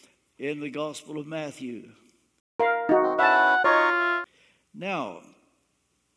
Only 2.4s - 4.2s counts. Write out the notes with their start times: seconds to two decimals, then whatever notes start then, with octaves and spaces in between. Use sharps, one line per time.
2.60 A#4 F5
2.89 D#4 F#4
3.03 C4
3.19 C#4 E4 B4 E5 F#5 A5
3.64 D#4 F4 C#5 D#5 C#6
4.00 E5